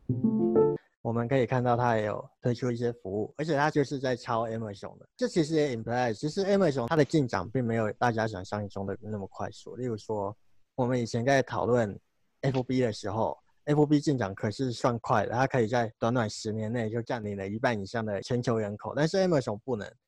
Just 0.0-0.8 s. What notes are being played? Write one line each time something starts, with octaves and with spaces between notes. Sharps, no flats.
C3
A3
F3
D3 A4